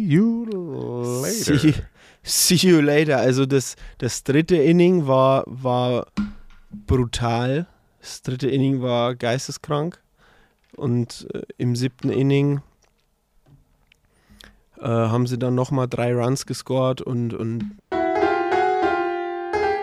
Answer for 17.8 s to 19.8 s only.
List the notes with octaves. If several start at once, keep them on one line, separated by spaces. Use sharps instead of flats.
E4 F#4
G#4
F4 G4
F#4 G#4
F4 G4
G#4
G4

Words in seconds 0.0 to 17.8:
you later. See, see you later. Also das, das dritte Inning war, war brutal. Das dritte Inning war geisteskrank. Und äh, im siebten Inning äh, haben sie dann nochmal drei Runs gescored und, und